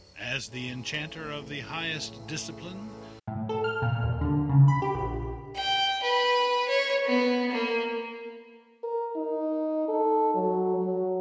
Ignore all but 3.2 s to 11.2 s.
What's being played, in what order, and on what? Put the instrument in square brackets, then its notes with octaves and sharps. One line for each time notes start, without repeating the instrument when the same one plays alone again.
[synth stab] A2
A4
F6
A#2
D#2
D3
C#3
B5
G4
A#1
[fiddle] G5
B4
C#5
B3
A#3
[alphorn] A#4
D#4
A4
F#3
F#3